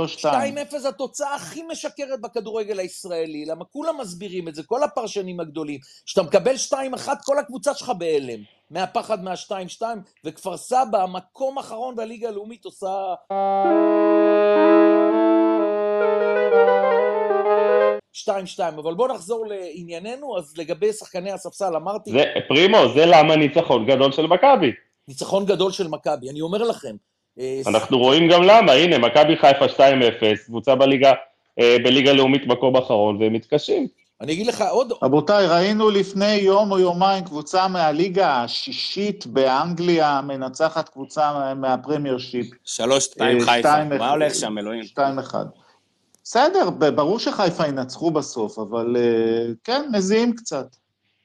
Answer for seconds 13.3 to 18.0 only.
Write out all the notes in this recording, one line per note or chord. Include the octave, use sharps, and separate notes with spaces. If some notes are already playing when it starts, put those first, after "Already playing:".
Already playing: G3
F4
G#3 E4
D#4
E4
A3
G#3
A#4
A4
A#4
B4
G3 A#4
B4
C5
A#4
G#3 B4
A4
G4
G#3 G#4
A4
B4
C5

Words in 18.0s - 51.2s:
2-2. אבל בואו נחזור לענייננו, אז לגבי שחקני הספסל אמרתי... זה, פרימו, זה למה ניצחון גדול של מכבי. ניצחון גדול של מכבי, אני אומר לכם. אה, אנחנו רואים גם למה, הנה, מכבי חיפה 2-0, קבוצה בליגה, אה, בליגה לאומית מקום אחרון, והם מתקשים. אני אגיד לך עוד... רבותיי, ראינו לפני יום או יומיים קבוצה מהליגה השישית באנגליה, מנצחת קבוצה מהפרמייר שיפ. שלוש, שתיים אה, חיפה, מה הולך שם, אלוהים? שתיים אחד. בסדר, ברור שחיפה ינצחו בסוף, אבל אה, כן, מזיעים קצת.